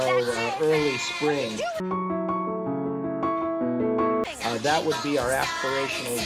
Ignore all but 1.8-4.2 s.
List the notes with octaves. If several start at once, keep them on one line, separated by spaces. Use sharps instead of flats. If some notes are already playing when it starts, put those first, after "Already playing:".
Already playing: F#3
F#3 C#6
E4
E4 C#6
A3
C#3
A3
E4
E4 C#6
E4
B2
A3
E4 C#6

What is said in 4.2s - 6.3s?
Uh, that would be our aspirational